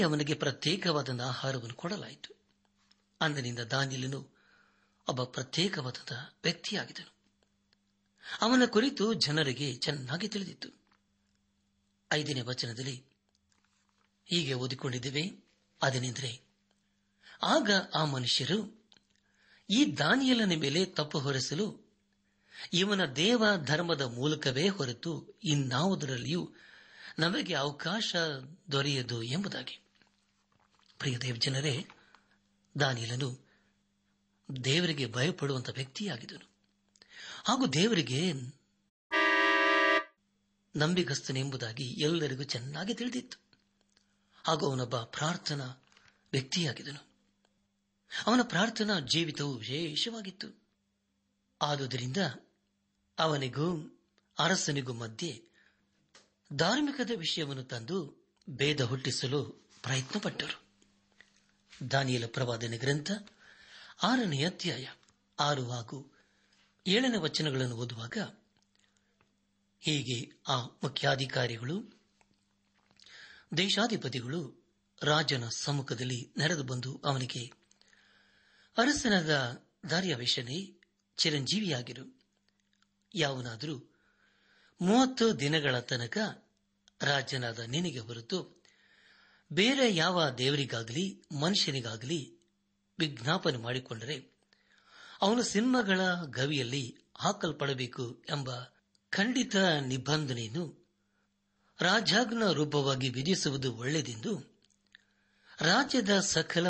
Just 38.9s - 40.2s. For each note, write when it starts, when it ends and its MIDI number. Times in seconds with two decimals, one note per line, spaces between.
39.12 39.97 63
39.12 39.97 64
39.12 39.97 67
39.12 39.97 73
39.12 39.97 75
39.12 39.97 76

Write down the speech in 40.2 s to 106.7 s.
ನಂಬಿಗಸ್ತನೆಂಬುದಾಗಿ ಎಲ್ಲರಿಗೂ ಚೆನ್ನಾಗಿ ತಿಳಿದಿತ್ತು. ಹಾಗೂ ಅವನೊಬ್ಬ ಪ್ರಾರ್ಥನಾ ವ್ಯಕ್ತಿಯಾಗಿದ್ದನು. ಅವನ ಪ್ರಾರ್ಥನಾ ಜೀವಿತವು ವಿಶೇಷವಾಗಿತ್ತು. ಆದುದರಿಂದ ಅವನಿಗೂ ಅರಸನಿಗೂ ಮಧ್ಯೆ ಧಾರ್ಮಿಕದ ವಿಷಯವನ್ನು ತಂದು ಭೇದ ಹುಟ್ಟಿಸಲು ಪ್ರಯತ್ನಪಟ್ಟರು. ದಾನಿಯಲ ಪ್ರವಾದನೆ ಗ್ರಂಥ ಆರನೇ ಅಧ್ಯಾಯ ಆರು ಹಾಗೂ ಏಳನೇ ವಚನಗಳನ್ನು ಓದುವಾಗ ಹೀಗೆ ಆ ಮುಖ್ಯಾಧಿಕಾರಿಗಳು, ದೇಶಾಧಿಪತಿಗಳು ರಾಜನ ಸಮ್ಮುಖದಲ್ಲಿ ನಡೆದು ಬಂದು ಅವನಿಗೆ, ಅರಸನಾದ ದಾರ್ಯಾವೇಶನೇ ಚಿರಂಜೀವಿಯಾಗಿರು. ಯಾವನಾದರೂ ಮೂವತ್ತು ದಿನಗಳ ತನಕ ರಾಜನಾದ ನಿನಗೆ ಹೊರತು ಬೇರೆ ಯಾವ ದೇವರಿಗಾಗಲಿ, ಮನುಷ್ಯನಿಗಾಗಲಿ ವಿಜ್ಞಾಪನೆ ಮಾಡಿಕೊಂಡರೆ ಅವನು ಸಿಂಹಗಳ ಗವಿಯಲ್ಲಿ ಹಾಕಲ್ಪಡಬೇಕು ಎಂಬ ಖಂಡಿತ ನಿಬಂಧನೆಯನ್ನು ರಾಜಾಜ್ಞ ರೂಪವಾಗಿ ವಿಧಿಸುವುದು ಒಳ್ಳೆಯದೆಂದು ರಾಜ್ಯದ ಸಕಲ